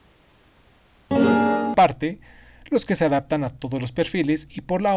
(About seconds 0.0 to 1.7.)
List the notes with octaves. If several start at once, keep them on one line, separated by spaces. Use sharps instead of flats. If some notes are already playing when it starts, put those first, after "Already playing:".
A#3 C#4 D4 G#4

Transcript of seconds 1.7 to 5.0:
parte, los que se adaptan a todos los perfiles y por la